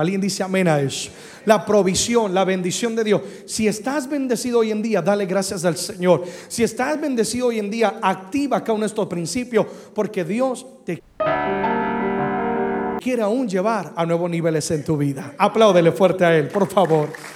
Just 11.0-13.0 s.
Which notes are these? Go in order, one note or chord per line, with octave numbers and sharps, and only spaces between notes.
D#5
D2 E5
G3
A#3 A5
A#3
G3
D3
A#3
G3
D2